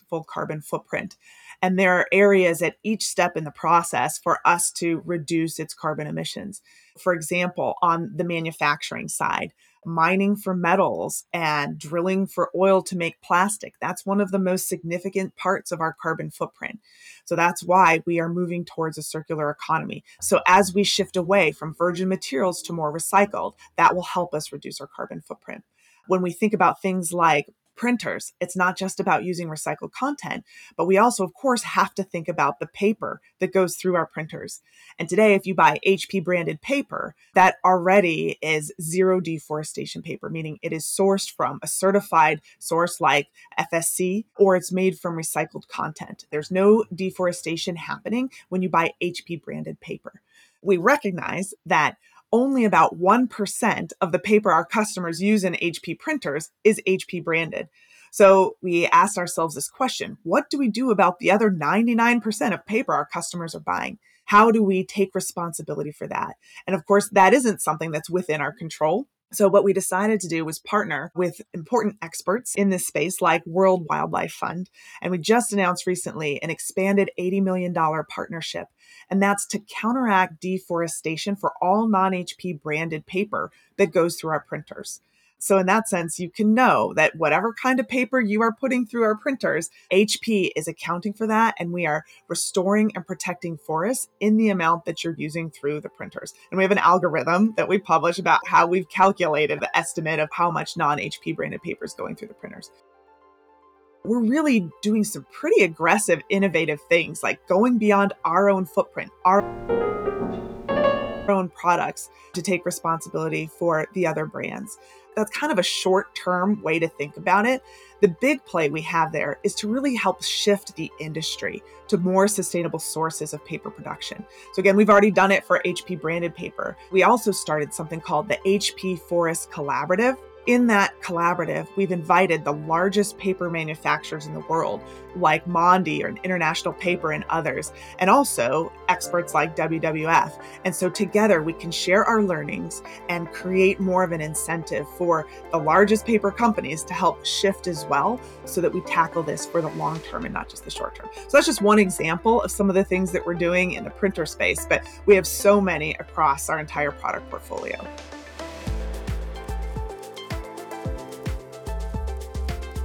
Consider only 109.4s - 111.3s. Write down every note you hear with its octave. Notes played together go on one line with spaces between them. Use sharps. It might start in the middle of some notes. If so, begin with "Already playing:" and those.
Already playing: A#2 G3 F4
A#2 G3 B3 A#4
G#4
G4
A#2 F#3 A3
A#2 F#3 A3 C#5
D5
C#5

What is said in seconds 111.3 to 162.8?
own products to take responsibility for the other brands. That's kind of a short term way to think about it. The big play we have there is to really help shift the industry to more sustainable sources of paper production. So, again, we've already done it for HP branded paper. We also started something called the HP Forest Collaborative, in that collaborative, we've invited the largest paper manufacturers in the world, like Mondi or International Paper and others, and also experts like WWF. And so together we can share our learnings and create more of an incentive for the largest paper companies to help shift as well so that we tackle this for the long term and not just the short term. So that's just one example of some of the things that we're doing in the printer space, but we have so many across our entire product portfolio.